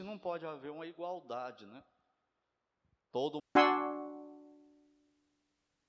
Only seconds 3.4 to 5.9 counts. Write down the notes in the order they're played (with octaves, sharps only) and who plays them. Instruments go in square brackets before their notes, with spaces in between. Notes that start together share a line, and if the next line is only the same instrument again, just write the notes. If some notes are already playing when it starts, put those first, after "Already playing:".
[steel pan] D4 F#4 F#5 G#5 C6 E6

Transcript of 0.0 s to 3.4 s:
que não pode haver uma igualdade, né? Todo